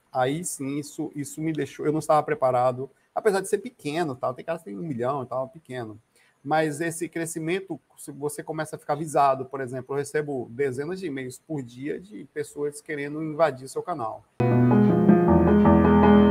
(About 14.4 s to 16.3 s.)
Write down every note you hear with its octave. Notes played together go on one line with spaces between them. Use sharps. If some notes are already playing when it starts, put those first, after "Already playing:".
Already playing: B2 A3 B3 F4
B2
G#3
F3
F3
E2
G#3
E2
G#3
G#3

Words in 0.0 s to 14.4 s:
Aí sim, isso, isso me deixou, eu não estava preparado, apesar de ser pequeno, tá? tem caras que tem um milhão, estava pequeno mas esse crescimento, se você começa a ficar avisado, por exemplo, eu recebo dezenas de e-mails por dia de pessoas querendo invadir seu canal.